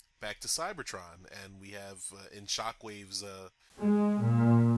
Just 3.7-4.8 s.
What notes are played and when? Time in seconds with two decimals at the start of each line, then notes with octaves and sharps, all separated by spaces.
3.81 G#3
4.22 A#2